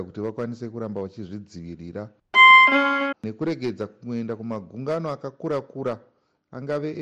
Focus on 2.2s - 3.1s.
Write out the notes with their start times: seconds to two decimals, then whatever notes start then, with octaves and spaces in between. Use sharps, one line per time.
2.35 C6
2.70 C#4